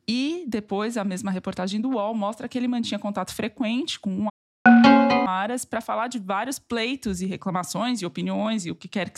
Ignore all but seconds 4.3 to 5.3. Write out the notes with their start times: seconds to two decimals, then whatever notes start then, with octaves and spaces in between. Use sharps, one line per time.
4.66 A#3
4.84 C#4 C5
5.10 B3 C6